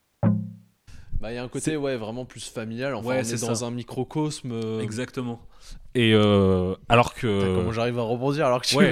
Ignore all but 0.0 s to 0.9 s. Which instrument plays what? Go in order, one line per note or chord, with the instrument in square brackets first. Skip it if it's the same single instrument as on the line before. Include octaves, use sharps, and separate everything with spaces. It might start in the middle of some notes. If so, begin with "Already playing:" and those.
[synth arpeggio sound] A2 F3 G#3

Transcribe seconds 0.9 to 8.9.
Bah, il y a un côté, ouais, vraiment plus familial. Enfin, Ouais, on est, c'est dans ça. un microcosme. euh, Exactement. Et euh, alors Putain, que. Comment j'arrive à rebondir alors que tu ouais.